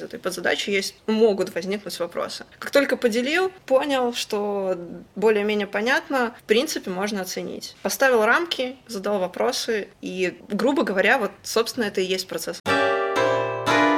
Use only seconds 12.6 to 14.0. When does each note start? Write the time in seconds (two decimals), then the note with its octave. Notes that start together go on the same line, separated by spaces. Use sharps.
12.66 A#3 C#4 G4 D5 E5
13.16 A#2 E4 C5
13.66 D4 E4 F4 G#4 A#4 B4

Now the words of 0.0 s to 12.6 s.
этой подзадачи есть, могут возникнуть вопросы. Как только поделил, понял, что более-менее понятно, в принципе, можно оценить. Поставил рамки, задал вопросы, и, грубо говоря, вот, собственно, это и есть процесс